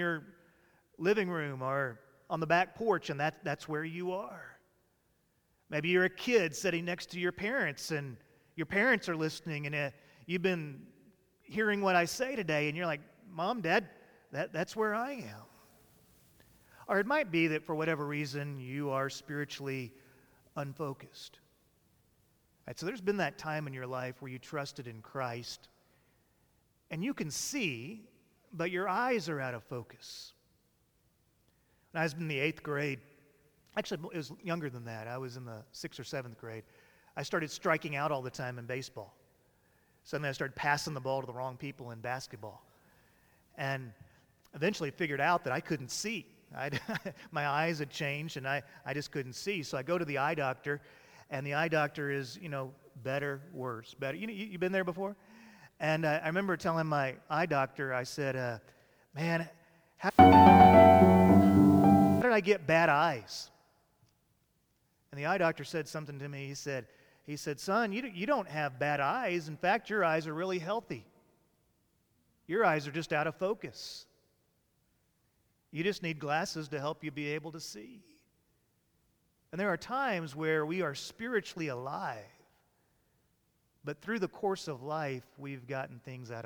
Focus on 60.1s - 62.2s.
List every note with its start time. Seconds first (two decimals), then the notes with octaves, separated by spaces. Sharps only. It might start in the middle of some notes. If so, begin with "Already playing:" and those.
60.19 F#2 F#5
60.32 A5
60.46 F#3 G5
60.60 F#5
60.73 F#2 E5
61.01 F#3
61.29 G2
61.57 D3 F#3
61.84 G2 G5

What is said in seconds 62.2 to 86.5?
did I get bad eyes? And the eye doctor said something to me. He said, he said, son, you, you don't have bad eyes. In fact, your eyes are really healthy. Your eyes are just out of focus. You just need glasses to help you be able to see. And there are times where we are spiritually alive, but through the course of life, we've gotten things out